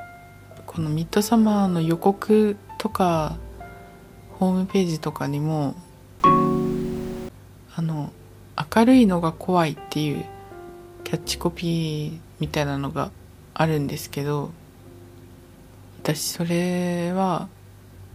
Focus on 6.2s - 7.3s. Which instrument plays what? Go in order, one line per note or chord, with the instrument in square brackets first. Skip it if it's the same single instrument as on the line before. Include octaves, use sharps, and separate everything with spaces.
[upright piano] D#3 F#3 A#3 C#4 [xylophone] C#6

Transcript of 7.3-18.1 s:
あの明るいのが怖いっていうキャッチコピーみたいなのがあるんですけど私それは